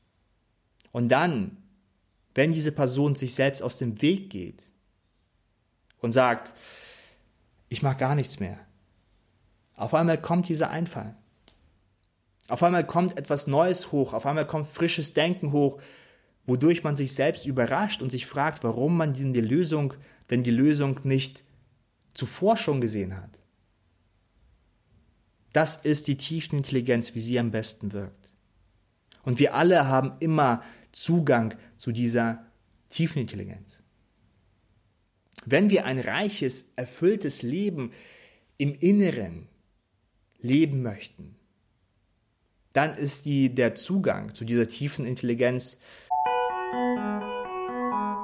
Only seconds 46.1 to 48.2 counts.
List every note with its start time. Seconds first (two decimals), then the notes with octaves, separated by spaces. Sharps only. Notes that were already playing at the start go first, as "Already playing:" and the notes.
Already playing: F#5 A5
46.26 B4
46.50 F#4
46.73 B3
46.96 G#3
47.21 B4
47.45 F#4
47.69 B3
47.82 C#6
47.91 G#3 G#5 B5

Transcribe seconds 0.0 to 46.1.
Und dann, wenn diese Person sich selbst aus dem Weg geht und sagt, ich mache gar nichts mehr, auf einmal kommt dieser Einfall. Auf einmal kommt etwas Neues hoch, auf einmal kommt frisches Denken hoch, wodurch man sich selbst überrascht und sich fragt, warum man denn die Lösung, denn die Lösung nicht zuvor schon gesehen hat. Das ist die Tiefenintelligenz, wie sie am besten wirkt. Und wir alle haben immer Zugang zu dieser Tiefenintelligenz. Wenn wir ein reiches, erfülltes Leben im Inneren leben möchten, dann ist die, der Zugang zu dieser tiefen Intelligenz